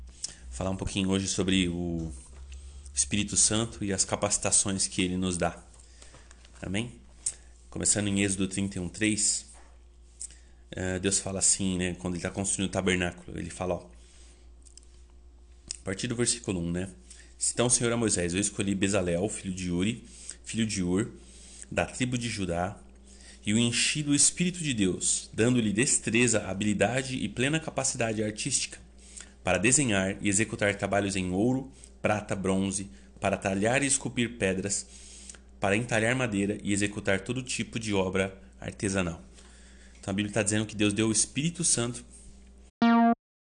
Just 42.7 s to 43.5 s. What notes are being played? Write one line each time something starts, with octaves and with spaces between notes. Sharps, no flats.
A#3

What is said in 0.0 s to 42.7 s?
Falar um pouquinho hoje sobre o Espírito Santo e as capacitações que ele nos dá. Amém? Começando em Êxodo 31, 3, eh, Deus fala assim, né? Quando ele está construindo o tabernáculo, ele fala, ó, a partir do versículo 1, né? Então, Senhor a Moisés, eu escolhi Bezalel, filho de Uri, filho de Ur, da tribo de Judá, e o enchi do Espírito de Deus, dando-lhe destreza, habilidade e plena capacidade artística para desenhar e executar trabalhos em ouro, prata, bronze, para talhar e esculpir pedras, para entalhar madeira e executar todo tipo de obra artesanal. Então a Bíblia está dizendo que Deus deu o Espírito Santo